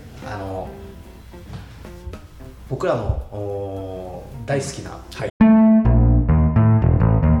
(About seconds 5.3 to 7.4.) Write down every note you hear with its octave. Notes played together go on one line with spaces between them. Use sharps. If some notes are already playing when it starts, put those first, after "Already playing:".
A3
A#1
D#2
A2
E1
A1
D#2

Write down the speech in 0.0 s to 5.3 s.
あの僕らの大好きなはい。